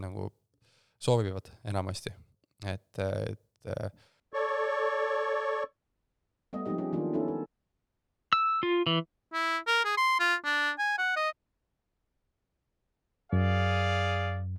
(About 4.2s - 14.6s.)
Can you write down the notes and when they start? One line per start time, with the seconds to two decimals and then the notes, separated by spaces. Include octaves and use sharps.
4.34 A4 C#5 D5 C#6
6.53 G3 A3 B3 D#5
6.66 F3 G#3 C4 D#4 G4 D#5
6.78 C#4 G4
6.92 D#3 F#3 A3 A#3 D4 F4
7.13 B3 C#4 D#4 E4 A4
7.28 A4
8.33 E6
8.63 F4
8.87 E3
9.33 E4
9.67 A#4
9.85 G#4
9.97 C6
10.19 F4
10.45 D4
10.78 G#5
10.98 F#5
11.16 D#5
13.33 F#2 G#4 D5 F5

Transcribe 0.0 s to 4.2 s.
nagu soovivad enamasti. et, et